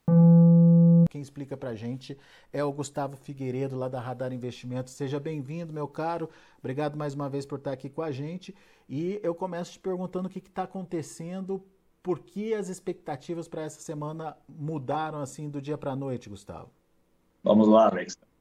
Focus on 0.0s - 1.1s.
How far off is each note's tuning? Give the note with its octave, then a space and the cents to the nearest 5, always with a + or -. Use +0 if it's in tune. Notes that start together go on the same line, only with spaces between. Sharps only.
E3 +40